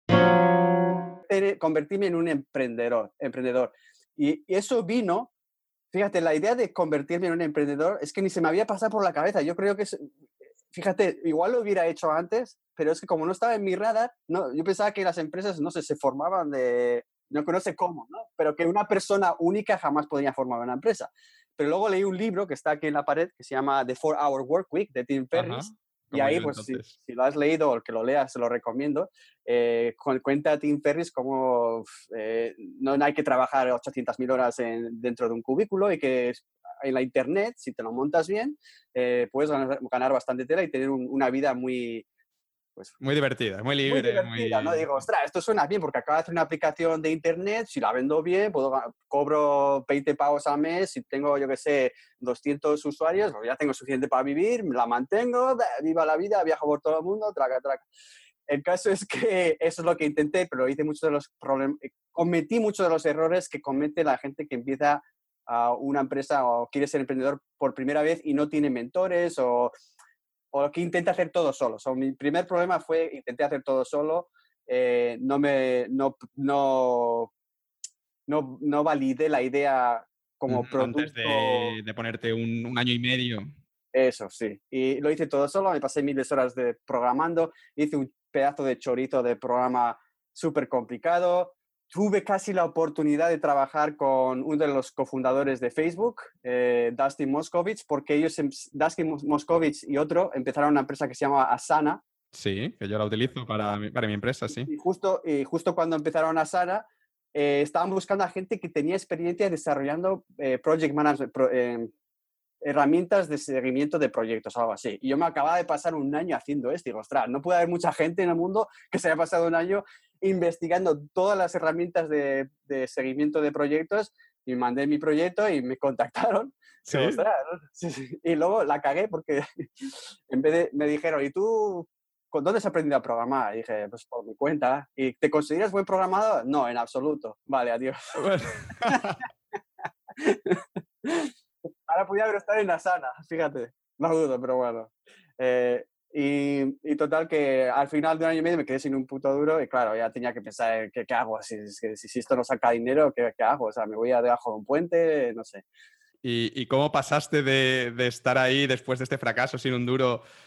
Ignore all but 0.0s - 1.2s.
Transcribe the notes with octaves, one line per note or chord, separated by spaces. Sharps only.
F3 F#3 C#4